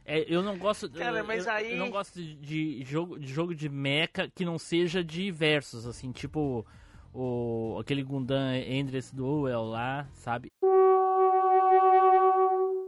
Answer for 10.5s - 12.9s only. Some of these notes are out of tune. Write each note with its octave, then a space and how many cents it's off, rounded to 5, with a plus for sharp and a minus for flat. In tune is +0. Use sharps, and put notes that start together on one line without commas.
F#4 +35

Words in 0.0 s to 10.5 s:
É, eu não gosto. Cara, eu- mas eu, aí- eu não gosto de, de jogo, de jogo de mecha que não seja de versus, assim, tipo o aquele Gundam Endless Duel lá, sabe?